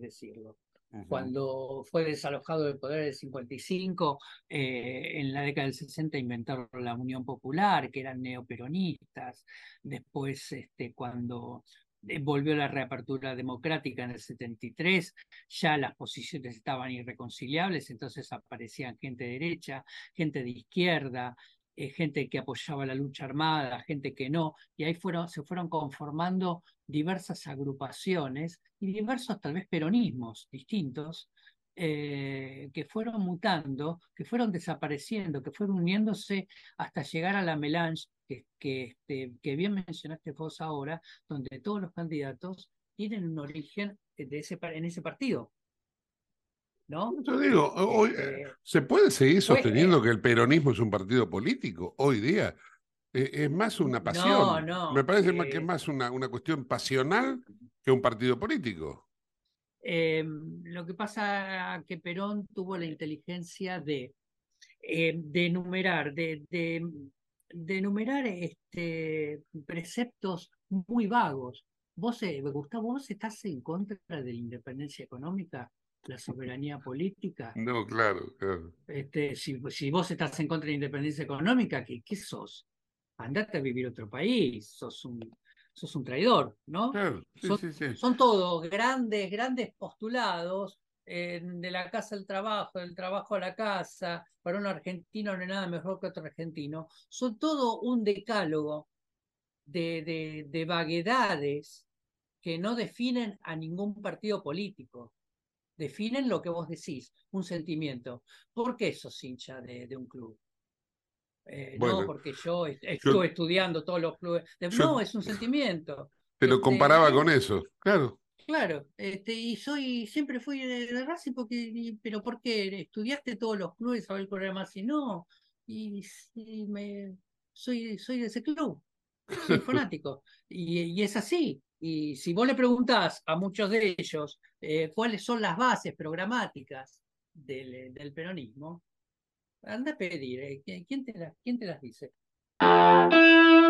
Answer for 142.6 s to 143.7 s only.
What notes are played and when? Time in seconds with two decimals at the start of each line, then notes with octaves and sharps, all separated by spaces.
142.62 F2
143.12 E4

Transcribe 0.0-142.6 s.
decirlo. Cuando fue desalojado del poder del 55, eh, en la década del 60 inventaron la Unión Popular, que eran neoperonistas. Después, este, cuando volvió la reapertura democrática en el 73, ya las posiciones estaban irreconciliables, entonces aparecían gente de derecha, gente de izquierda, eh, gente que apoyaba la lucha armada, gente que no, y ahí fueron, se fueron conformando diversas agrupaciones y diversos tal vez peronismos distintos eh, que fueron mutando, que fueron desapareciendo, que fueron uniéndose hasta llegar a la melange que, que, este, que bien mencionaste vos ahora, donde todos los candidatos tienen un origen de ese, en ese partido. ¿No? yo digo, hoy, Este, ¿se puede seguir fue- sosteniendo que el peronismo es un partido político hoy día? Eh, es más una pasión. No, no, Me parece más eh, que es más una, una cuestión pasional que un partido político. Eh, lo que pasa que Perón tuvo la inteligencia de, eh, de enumerar, de, de, de enumerar este, preceptos muy vagos. Vos, eh, Gustavo, vos estás en contra de la independencia económica, la soberanía política. No, claro, claro. Este, si, si vos estás en contra de la independencia económica, ¿qué, qué sos? Andate a vivir a otro país, sos un, sos un traidor, ¿no? sí, son, sí, sí. son todos grandes, grandes postulados eh, de la casa al trabajo, del trabajo a la casa, para un argentino no hay nada mejor que otro argentino. Son todo un decálogo de, de, de vaguedades que no definen a ningún partido político. Definen lo que vos decís, un sentimiento. ¿Por qué sos hincha de, de un club? Eh, Bueno, no, porque yo est- yo- estuve estudiando todos los clubes. Yo- no, es un sentimiento. Te lo Este, comparaba con eso, claro. Claro, este, y soy, siempre fui de, de Racing porque, y- pero ¿por qué? ¿Estudiaste todos los clubes, sabés correr más? Y no, y, me, soy, soy de ese club, soy fanático, y, y es así. Y si vos le preguntás a muchos de ellos eh, cuáles son las bases programáticas del, del peronismo, anda a pedir, eh, ¿quién te las, quién te las dice?